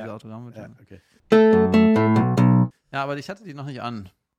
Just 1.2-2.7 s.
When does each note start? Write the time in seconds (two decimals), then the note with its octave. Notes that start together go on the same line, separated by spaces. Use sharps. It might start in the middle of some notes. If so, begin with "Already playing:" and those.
1.32 A3 A4
1.53 F#2
1.74 A3
1.96 A2
2.16 B1
2.37 B1